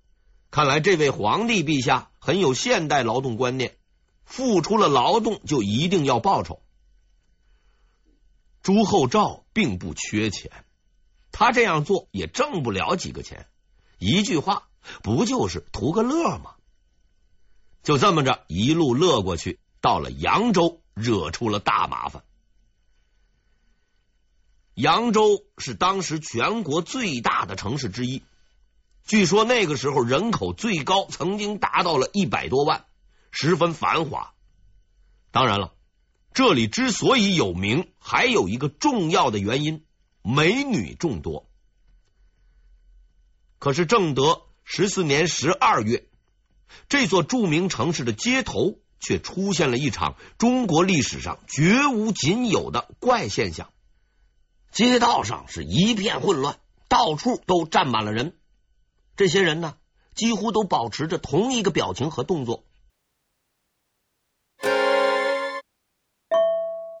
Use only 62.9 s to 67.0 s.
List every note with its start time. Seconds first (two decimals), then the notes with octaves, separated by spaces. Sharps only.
64.63 G#3 C#4 A#4 C5 C#5 G5 C6 A6
66.31 E5 C#6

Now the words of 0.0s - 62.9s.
看来这位皇帝陛下很有现代劳动观念，付出了劳动就一定要报酬。朱厚照并不缺钱，他这样做也挣不了几个钱。一句话，不就是图个乐吗？就这么着一路乐过去，到了扬州，惹出了大麻烦。扬州是当时全国最大的城市之一。据说那个时候人口最高，曾经达到了一百多万，十分繁华。当然了，这里之所以有名，还有一个重要的原因：美女众多。可是正德十四年十二月，这座著名城市的街头却出现了一场中国历史上绝无仅有的怪现象：街道上是一片混乱，到处都站满了人。这些人呢，几乎都保持着同一个表情和动作，